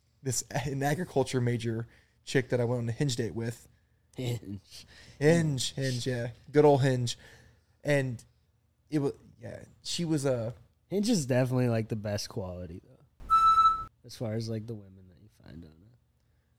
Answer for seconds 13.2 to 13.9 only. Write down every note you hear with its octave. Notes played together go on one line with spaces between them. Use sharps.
E6